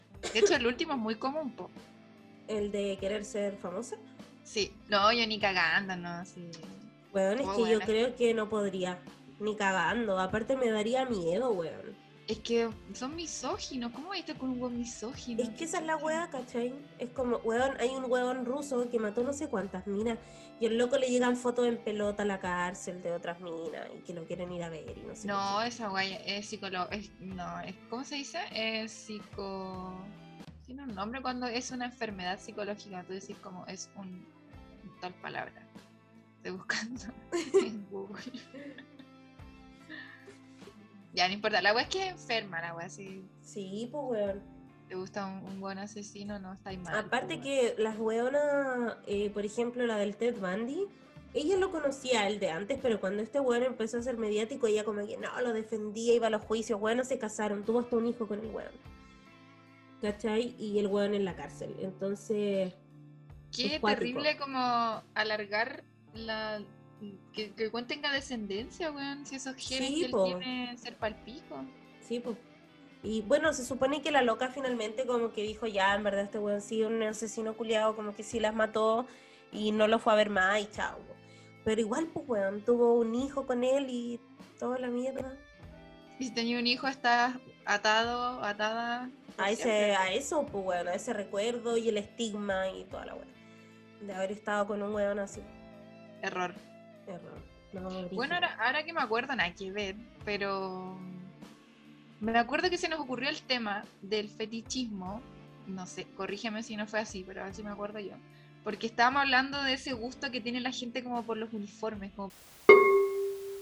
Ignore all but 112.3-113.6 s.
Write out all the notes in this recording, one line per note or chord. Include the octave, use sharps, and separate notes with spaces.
G4